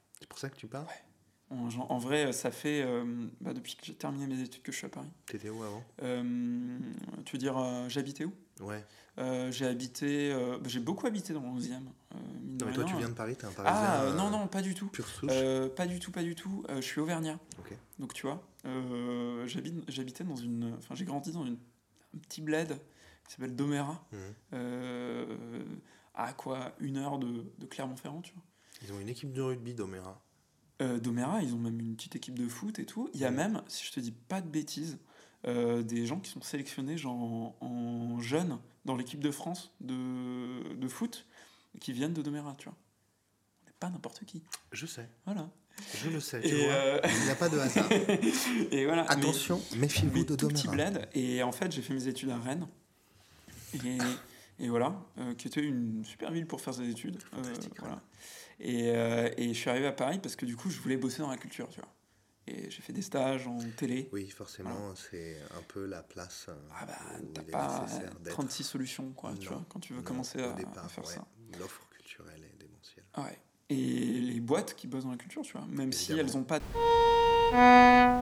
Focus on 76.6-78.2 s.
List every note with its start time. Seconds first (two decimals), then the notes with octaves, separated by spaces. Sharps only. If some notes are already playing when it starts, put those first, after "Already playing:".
76.79 A#4
77.55 B3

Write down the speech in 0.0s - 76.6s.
C'est pour ça que tu pars? Ouais. En, vrai, ça fait euh, bah, depuis que j'ai terminé mes études que je suis à Paris. T'étais où avant? Euh, Tu veux dire, euh, j'habitais où? Ouais. j'ai habité, bah, j'ai beaucoup habité dans le 11e. non, mais toi, tu viens de Paris, t'es un Parisien. Ah, non, non, pas du tout. Pas du tout, pas du tout. je suis auvergnat. Ok. Donc, tu vois, j'habitais dans une. Enfin, j'ai grandi dans une, un petit bled qui s'appelle Doméra. Mmh. à quoi? Une heure de, de Clermont-Ferrand, tu vois. Ils ont une équipe de rugby, Doméra. Euh, Doméra, ils ont même une petite équipe de foot et tout. Il y a même, si je te dis pas de bêtises, euh, des gens qui sont sélectionnés genre en, jeunes dans l'équipe de France de, de foot qui viennent de Doméra, tu vois. On n'est pas n'importe qui. Je sais. Voilà. Je le sais, tu vois. Euh, Il n'y a pas de hasard. et voilà. Attention, méfiez-vous de Doméra. petit bled. Et en fait, j'ai fait mes études à Rennes. Et, et voilà, qui était une super ville pour faire ses études. voilà. Et, euh, et, je suis arrivé à Paris parce que du coup, je voulais bosser dans la culture, tu vois. Et j'ai fait des stages en télé. Oui, forcément, c'est un peu la place. Euh, ah bah, t'as pas 36 solutions, quoi, tu vois, quand tu veux commencer à, faire ça. L'offre culturelle est démentielle. Ouais. Et les boîtes qui bossent dans la culture, tu vois, même si elles n'ont pas